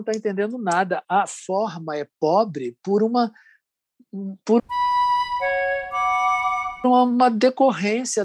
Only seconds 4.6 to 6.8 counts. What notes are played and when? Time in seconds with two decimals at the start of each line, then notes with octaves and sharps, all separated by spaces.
4.68 B5
5.41 C#5 F#5
5.92 F#5 B5 D6